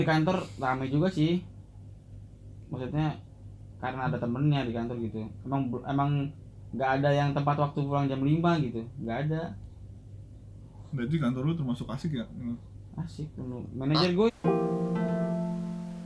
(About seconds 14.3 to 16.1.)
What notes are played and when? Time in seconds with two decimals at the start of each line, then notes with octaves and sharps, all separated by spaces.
14.44 E3 F3 A#3 E4 G4
14.95 A3
15.08 A3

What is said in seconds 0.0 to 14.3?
di kantor rame juga sih. Maksudnya karena ada temennya di kantor gitu. Emang emang nggak ada yang tempat waktu pulang jam 5 gitu. Nggak ada. Berarti kantor lu termasuk asik ya? Asik manajer gue